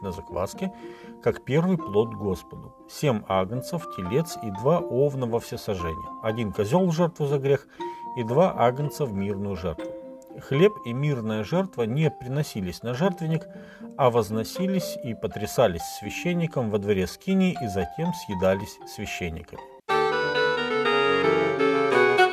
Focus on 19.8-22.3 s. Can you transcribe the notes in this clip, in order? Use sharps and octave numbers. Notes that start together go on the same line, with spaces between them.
D#2 G4 A4
D#2
A4 B4
D3
A4 B4
D#2
B3 A#4
C#3 A4
G#4 A#4
C#3
F#2
E3 G4 A4
C#3
C#4 G4 A4
C#3
B2 F#4 G#4
B2
F#4